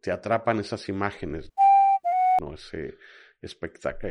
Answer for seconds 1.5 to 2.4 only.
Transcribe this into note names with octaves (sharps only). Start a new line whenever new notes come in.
G5
F5
F#5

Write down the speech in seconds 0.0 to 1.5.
te atrapan esas imágenes,